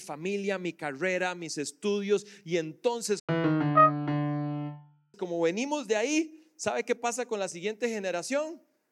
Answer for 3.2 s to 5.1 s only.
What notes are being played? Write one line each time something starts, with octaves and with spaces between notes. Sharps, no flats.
E3
D#3
D3
D#5
D3